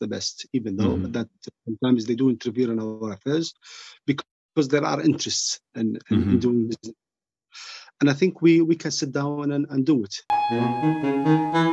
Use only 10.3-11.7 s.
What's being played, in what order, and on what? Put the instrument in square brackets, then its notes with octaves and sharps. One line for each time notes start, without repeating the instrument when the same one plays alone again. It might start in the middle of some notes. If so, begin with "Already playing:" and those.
Already playing: [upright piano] G#5
[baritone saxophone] A#2
B2
D#3
C#3
D#3
E3